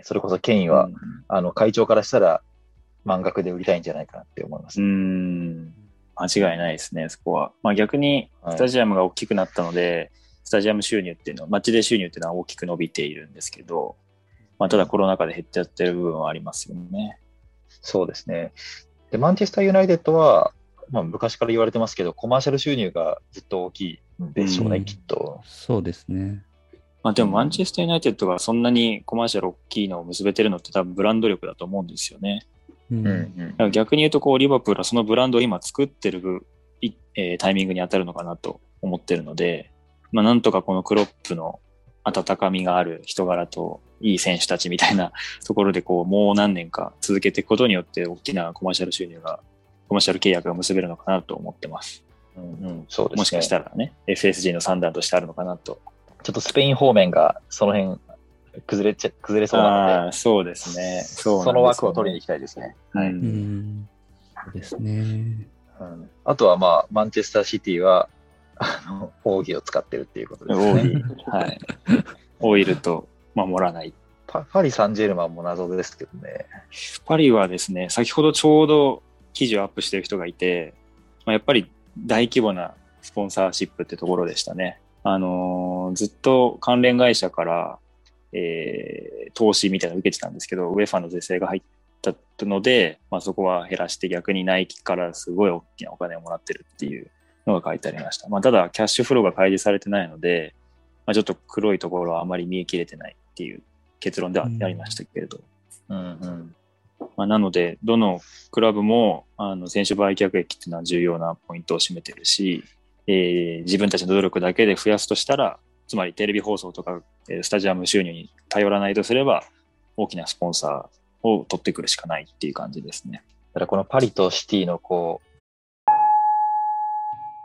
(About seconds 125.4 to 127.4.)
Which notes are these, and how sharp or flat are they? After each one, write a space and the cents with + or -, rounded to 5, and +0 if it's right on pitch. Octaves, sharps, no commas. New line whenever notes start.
G#5 +35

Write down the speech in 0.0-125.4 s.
それこそケインは、うんあの会長からしたら満額で売りたいんじゃないかなって思います。うん、間違いないですね、そこは。まあ逆に、はい。スタジアムが大きくなったので、スタジアム収入っていうのは、マッチで収入っていうのは大きく伸びているんですけど、まあただコロナ禍で減っちゃってる部分はありますよね。そうですね。で、マンチェスターユナイテッドは、まあ、昔から言われてますけど、コマーシャル収入がずっと大きいんでしょうね、うんきっと。そうですね。まあでもマンチェスターユナイテッドがそんなにコマーシャル大きいのを結べてるのって多分ブランド力だと思うんですよね。うんうん逆に言うと、こう、リバプールはそのブランドを今作ってるえータイミングに当たるのかなと思ってるので、まあ、なんとかこのクロップの温かみがある人柄といい選手たちみたいなところで、こう、もう何年か続けていくことによって、大きなコマーシャル収入が、コマーシャル契約が結べるのかなと思ってます。うんうん、そうですね。もしかしたらね、FSG の算段としてあるのかなと。ちょっとスペイン方面がその辺崩れちゃ崩れそうなので、ああ、そうですね。そうその枠を取りにに行きたいですね。はい。うんそうですね。うん、あとはまあ、マンチェスターシティは、あの、奥義を使ってるっていうことですね。はい。オイルと守らないパパリ・サンジェルマンも謎ですけどね。パリはですね、先ほどちょうど記事をアップしてる人がいて、まあ、やっぱり大規模なスポンサーシップってところでしたね。あのーずっと関連会社から、えー投資みたいなのを受けてたんですけど、ウェファの是正が入ったので、まあ、そこは減らして逆にナイキからすごい大きなお金をもらってるっていうのが書いてありました。まあ、ただ、キャッシュフローが開示されてないので、まあ、ちょっと黒いところはあまり見えきれてないっていう結論ではありましたけれど。うんうん。まあ、なので、どのクラブもあの選手売却益っていうのは重要なポイントを占めてるし、えー自分たちの努力だけで増やすとしたら、つまりテレビ放送とか、えースタジアム収入に頼らないとすれば、大きなスポンサーを取ってくるしかないっていう感じですね。ただこのパリとシティのこ